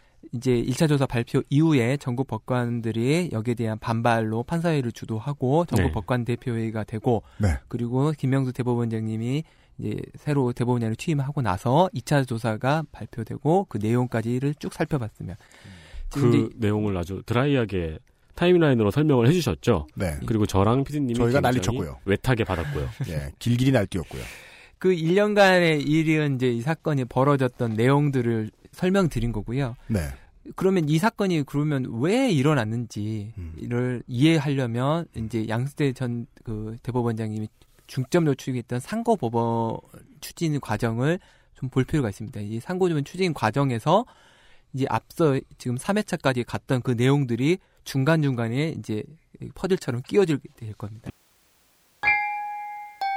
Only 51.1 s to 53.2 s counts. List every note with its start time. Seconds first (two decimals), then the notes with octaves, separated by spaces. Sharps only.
52.03 G#5 G#6 C7 D7
53.01 G5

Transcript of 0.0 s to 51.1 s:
이제 1차 조사 발표 이후에 전국 법관들이 여기에 대한 반발로 판사회를 주도하고 전국 네. 법관 대표회의가 되고 네. 그리고 김명수 대법원장님이 이제 새로 대법원장을 취임하고 나서 2차 조사가 발표되고 그 내용까지를 쭉 살펴봤으면 그 이제 내용을 아주 드라이하게 타임라인으로 설명을 해주셨죠. 네. 그리고 저랑 피디님이 저희가 난리쳤고요. 외타게 받았고요. 예. 길길이 날뛰었고요. 그 1년간의 일은 이제 이 사건이 벌어졌던 내용들을 설명드린 거고요. 네. 그러면 이 사건이 그러면 왜 일어났는지 음. 이해하려면 이제 양수대 전 그 대법원장님이 중점으로 추진했던 상고 법원 추진 과정을 좀 볼 필요가 있습니다. 이 상고 법원 추진 과정에서 이제 앞서 지금 3회차까지 갔던 그 내용들이 중간중간에 이제 퍼즐처럼 끼워지게 될 겁니다.